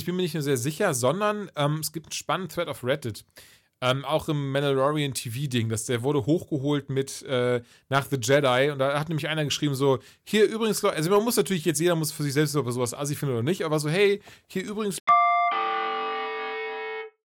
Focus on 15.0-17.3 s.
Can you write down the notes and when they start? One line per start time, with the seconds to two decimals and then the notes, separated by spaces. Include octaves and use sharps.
15.09 F5 D6
15.52 A4 G5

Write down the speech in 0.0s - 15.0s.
ich bin mir nicht nur sehr sicher, sondern ähm, es gibt einen spannenden Thread auf Reddit. Ähm, auch im Mandalorian TV-Ding, dass der wurde hochgeholt mit äh, nach The Jedi und da hat nämlich einer geschrieben so, hier übrigens, also man muss natürlich jetzt, jeder muss für sich selbst, ob er sowas assi findet oder nicht, aber so, hey, hier übrigens